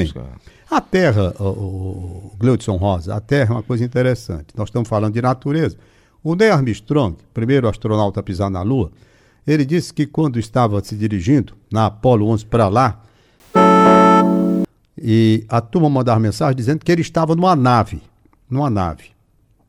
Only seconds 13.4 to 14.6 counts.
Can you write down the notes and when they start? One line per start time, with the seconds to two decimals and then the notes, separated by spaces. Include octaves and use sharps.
13.55 F#3 A3 C#4 E4 A4
13.86 F#3 A3 C#4 E4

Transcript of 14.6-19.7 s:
e a turma mandava mensagem dizendo que ele estava numa nave numa nave.